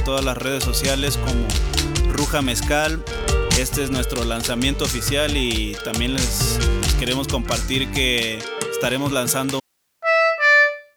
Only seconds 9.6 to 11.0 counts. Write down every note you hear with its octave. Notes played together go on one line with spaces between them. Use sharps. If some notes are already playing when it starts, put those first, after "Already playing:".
E5
D5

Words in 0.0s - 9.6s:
todas las redes sociales como Ruja Mezcal. Este es nuestro lanzamiento oficial y también les, queremos compartir que estaremos lanzando